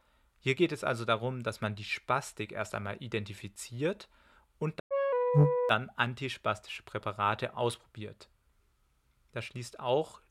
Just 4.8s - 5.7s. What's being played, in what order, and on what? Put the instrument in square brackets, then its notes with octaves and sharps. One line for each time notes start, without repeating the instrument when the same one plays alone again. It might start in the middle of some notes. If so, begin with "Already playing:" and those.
[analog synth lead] C#5
B4
[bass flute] D3